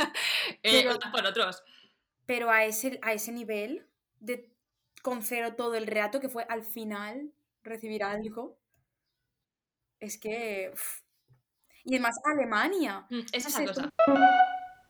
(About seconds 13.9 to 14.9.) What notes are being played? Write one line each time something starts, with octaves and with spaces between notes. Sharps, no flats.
E5
C#4
F#5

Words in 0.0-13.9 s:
Eh, Pero- unos por otros. Pero a ese, a ese nivel de con cero todo el rato, que fue al final recibir algo, es que... Y además Alemania. Mm, Esa es la cosa.